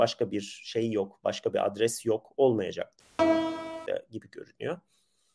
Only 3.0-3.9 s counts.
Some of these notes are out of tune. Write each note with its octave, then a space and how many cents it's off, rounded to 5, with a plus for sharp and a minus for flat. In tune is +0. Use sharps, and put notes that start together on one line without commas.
E4 -25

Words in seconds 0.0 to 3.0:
Başka bir şey yok, başka bir adres yok, olmayacak